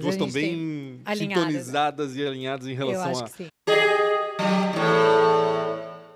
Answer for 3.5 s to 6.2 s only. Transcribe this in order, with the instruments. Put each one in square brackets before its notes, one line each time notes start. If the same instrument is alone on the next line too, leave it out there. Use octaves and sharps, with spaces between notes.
[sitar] G4 G#4 D#5
F#3 G4
E2 A2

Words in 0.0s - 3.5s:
As duas A estão bem tem sintonizadas e alinhadas em relação acho a- que sim.